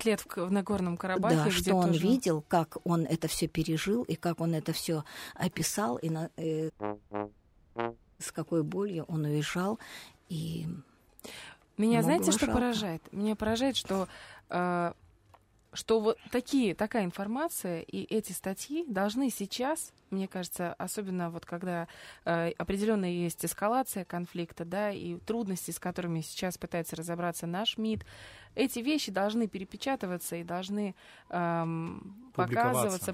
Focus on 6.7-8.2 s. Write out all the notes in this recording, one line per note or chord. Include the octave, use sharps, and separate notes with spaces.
G#2
G#2
A#2